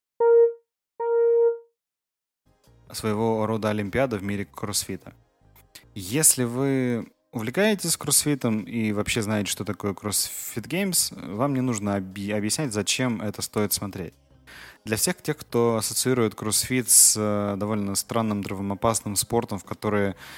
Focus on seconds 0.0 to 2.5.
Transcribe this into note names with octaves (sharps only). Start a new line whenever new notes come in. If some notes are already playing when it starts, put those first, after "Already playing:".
A#4
A#4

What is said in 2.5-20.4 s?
Своего рода олимпиада в мире кроссфита. Если вы увлекаетесь кроссфитом и вообще знаете, что такое CrossFit Games, вам не нужно объяснять, зачем это стоит смотреть. Для всех тех, кто ассоциирует кроссфит с э, довольно странным травмоопасным спортом, в который